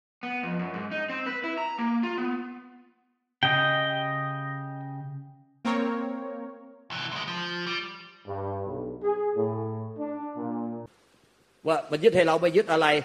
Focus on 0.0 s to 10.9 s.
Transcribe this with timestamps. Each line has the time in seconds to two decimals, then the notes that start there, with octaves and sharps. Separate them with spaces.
0.23 B3
0.43 F2
0.59 F#2
0.74 G#2
0.91 D#4
1.10 C4
1.26 B4
1.44 E4
1.58 A#5
1.78 A#3
2.03 F4
2.17 B3
3.43 C#3 G4 D#5 G5
5.65 A#3 C4 A#4 C#5
6.90 C2 E3
7.11 D2 G#3
7.27 F3
7.67 G3
8.26 G2
8.66 B1
9.02 G#4
9.35 A2
9.98 D4
10.37 A#2